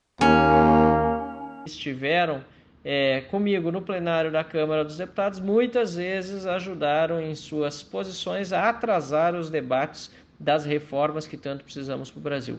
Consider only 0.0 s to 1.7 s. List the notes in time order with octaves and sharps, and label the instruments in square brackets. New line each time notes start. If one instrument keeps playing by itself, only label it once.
[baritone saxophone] D#2 [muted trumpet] A#3 [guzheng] C#4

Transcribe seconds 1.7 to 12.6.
estiveram é, comigo no plenário da Câmara dos Deputados, muitas vezes ajudaram em suas posições a atrasar os debates das reformas que tanto precisamos para o Brasil.